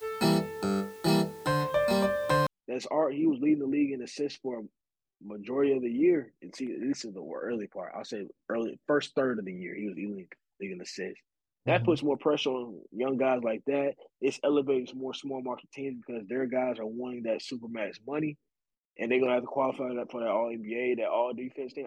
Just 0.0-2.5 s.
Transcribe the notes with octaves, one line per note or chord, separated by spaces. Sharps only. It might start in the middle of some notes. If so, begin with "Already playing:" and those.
Already playing: A4
E3 G3 A#3
G2
E3 G3 A#3
D3 C5
D5
G3 A#3
D5
D3 C5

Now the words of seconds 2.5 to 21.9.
that's art. He was leading the league in assists for a majority of the year. And see, this is the early part. I'll say early first third of the year. He was leading leading assists. That hmm puts more pressure on young guys like that. It elevates more small market teams because their guys are wanting that supermax money, and they're gonna have to qualify for that All NBA, that All Defense team.